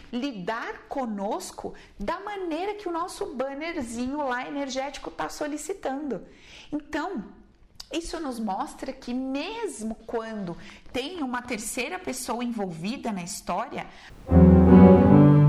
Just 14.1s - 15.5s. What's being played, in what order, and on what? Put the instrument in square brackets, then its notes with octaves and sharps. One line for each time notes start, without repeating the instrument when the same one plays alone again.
[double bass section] E2 F#3 C4
F#2 F#3 G3 B3 C#4
D3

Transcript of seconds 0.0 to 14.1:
lidar conosco da maneira que o nosso bannerzinho lá energético está solicitando. Então, isso nos mostra que, mesmo quando tem uma terceira pessoa envolvida na história,